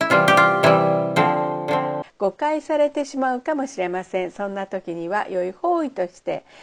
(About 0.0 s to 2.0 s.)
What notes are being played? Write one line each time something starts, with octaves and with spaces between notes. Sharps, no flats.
E4
C3 E3 G3 F4
G4
F4
C3 E3 G3 E4
D3 F3 C4
D3 F3 C4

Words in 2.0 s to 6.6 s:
誤解されてしまうかもしれません。そんな時には良い方位として